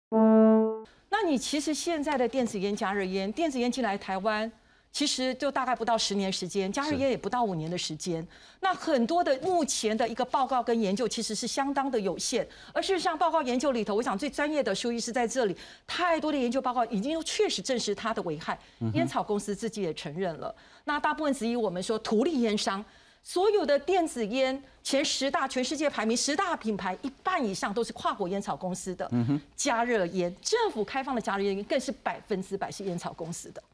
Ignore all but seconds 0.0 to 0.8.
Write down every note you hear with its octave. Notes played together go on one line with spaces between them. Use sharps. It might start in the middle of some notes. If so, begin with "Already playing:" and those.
A3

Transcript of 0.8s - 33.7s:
那你其实现在的电子烟、加热烟，电子烟进来台湾，其实就大概不到十年时间，加热烟也不到五年的时间。那很多的目前的一个报告跟研究，其实是相当的有限。而事实上，报告研究里头，我想最专业的书医是在这里，太多的研究报告已经确实证实它的危害。烟草公司自己也承认了。那大部分质疑我们说，图利烟商。所有的电子烟前十大，全世界排名十大品牌，一半以上都是跨国烟草公司的。嗯哼加热烟，政府开放的加热烟更是百分之百是烟草公司的。